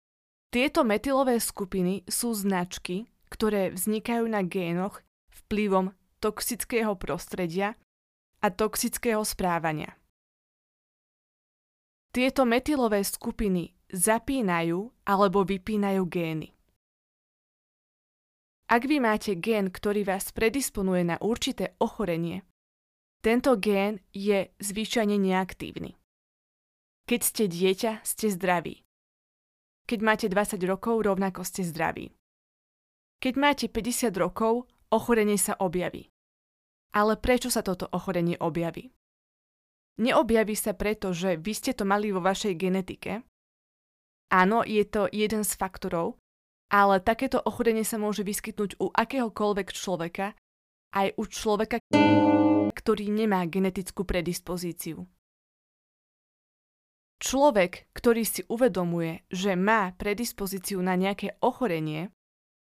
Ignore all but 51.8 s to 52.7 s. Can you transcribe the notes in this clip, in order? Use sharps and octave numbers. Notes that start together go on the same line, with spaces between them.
G#2 D4